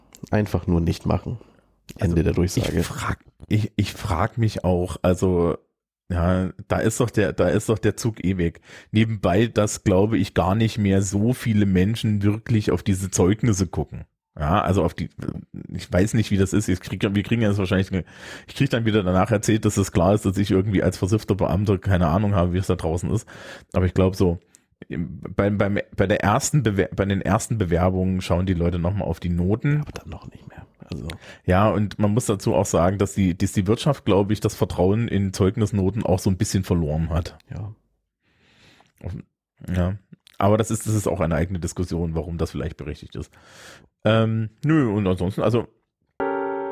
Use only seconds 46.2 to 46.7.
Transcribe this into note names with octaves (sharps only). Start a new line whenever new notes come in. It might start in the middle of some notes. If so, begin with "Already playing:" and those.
Already playing: C#4 G4 A4 A#4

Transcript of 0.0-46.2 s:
Einfach nur nicht machen. Ende der Durchsage. Ich frag, ich, ich frag mich auch, also, ja, da ist doch der, da ist doch der Zug eh weg. Nebenbei, dass glaube ich gar nicht mehr so viele Menschen wirklich auf diese Zeugnisse gucken. Ja, also auf die, ich weiß nicht, wie das ist. Ich krieg, wir kriegen jetzt wahrscheinlich, ich krieg dann wieder danach erzählt, dass es klar ist, dass ich irgendwie als versiffter Beamter keine Ahnung habe, wie es da draußen ist. Aber ich glaube so, im- beim, bei der ersten Bewer bei den ersten Bewerbungen schauen die Leute nochmal auf die Noten. aber dann noch nicht mehr. Also Ja, und man muss dazu auch sagen, dass die, dass die Wirtschaft, glaube ich, das Vertrauen in Zeugnisnoten auch so ein bisschen verloren hat. ja. Ja. Aber das ist, das ist auch eine eigene Diskussion, warum das vielleicht berechtigt ist. Ähm, nö, und ansonsten, also,